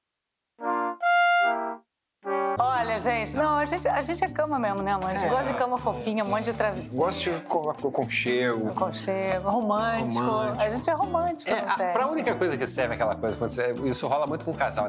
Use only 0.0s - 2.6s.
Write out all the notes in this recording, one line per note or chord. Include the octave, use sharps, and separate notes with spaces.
A#3 D4 F4
F5
A#3 E4 G4
G3 C#4 G4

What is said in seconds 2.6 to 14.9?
Olha, gente, não, a gente, a gente é cama mesmo, né, amor? A gente É. gosta de cama fofinha, um monte de travesseiro. Gosto de co- co- conchego. Conchego, romântico. Romântico. A gente é romântico É, sexo. pra única coisa que serve aquela coisa, quando você- isso rola muito com o casal,